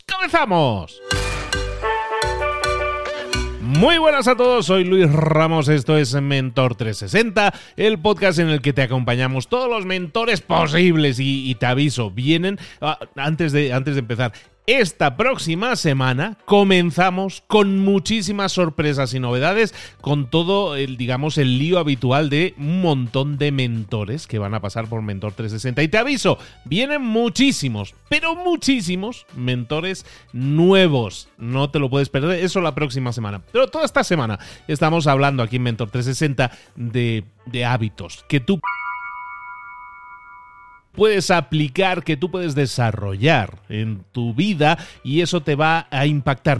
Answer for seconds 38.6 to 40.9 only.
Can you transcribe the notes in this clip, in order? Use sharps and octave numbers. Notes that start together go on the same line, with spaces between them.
B5 D6 D#6 F6 C#7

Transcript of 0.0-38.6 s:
¡Comenzamos! Muy buenas a todos, soy Luis Ramos, esto es Mentor 360, el podcast en el que te acompañamos todos los mentores posibles y, te aviso, vienen, ah, antes, de, antes de empezar, esta próxima semana comenzamos con muchísimas sorpresas y novedades, con todo el, digamos, el lío habitual de un montón de mentores que van a pasar por Mentor 360. Y te aviso, vienen muchísimos, pero muchísimos mentores nuevos. No te lo puedes perder, eso la próxima semana. Pero toda esta semana estamos hablando aquí en Mentor 360 de de hábitos que tú